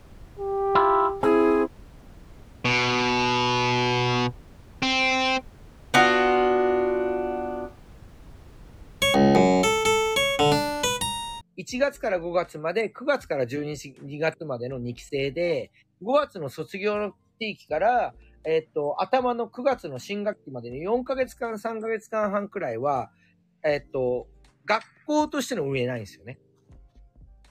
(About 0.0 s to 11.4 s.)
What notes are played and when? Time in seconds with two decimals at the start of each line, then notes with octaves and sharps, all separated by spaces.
0.39 G4
0.75 E4 F4
1.23 C4 E4 G#4
2.65 B2
4.83 C4
5.94 B3 D4 F4 F#4
9.02 C#5
9.14 C#2
9.35 F#2
9.63 A4
9.85 A4
10.16 C#5
10.39 D3
10.52 D4
10.84 B4
11.01 A#5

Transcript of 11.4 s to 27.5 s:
1月から5月まで、9月から12月までの2期生で、5月の卒業の地域から、えっと、頭の9月の新学期までに4ヶ月間、3ヶ月間半くらいは、えっと、学校としての運営ないんですよね。